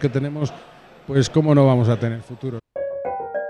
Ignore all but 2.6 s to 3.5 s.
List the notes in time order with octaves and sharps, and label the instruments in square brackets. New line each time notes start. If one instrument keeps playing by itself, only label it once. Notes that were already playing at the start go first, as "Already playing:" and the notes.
[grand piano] C#5 [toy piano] D5
[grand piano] C#5
[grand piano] B4 [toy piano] G5
[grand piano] A#4
[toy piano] D5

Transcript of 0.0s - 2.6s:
que tenemos, pues cómo no vamos a tener futuro.